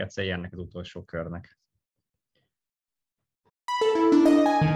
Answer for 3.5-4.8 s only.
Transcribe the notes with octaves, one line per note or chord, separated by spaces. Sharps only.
B5
A4
E4
D4
D#5
G#5
D#3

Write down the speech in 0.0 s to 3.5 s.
a célja ennek az utolsó körnek?